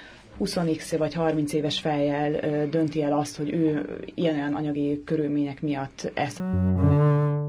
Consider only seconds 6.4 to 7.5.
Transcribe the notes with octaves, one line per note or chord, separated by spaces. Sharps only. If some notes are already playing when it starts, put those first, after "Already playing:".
Already playing: F#3
F#2
D3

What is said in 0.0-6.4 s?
20x vagy 30 éves fejjel dönti el azt, hogy ő ilyen-olyan anyagi körülmények miatt ezt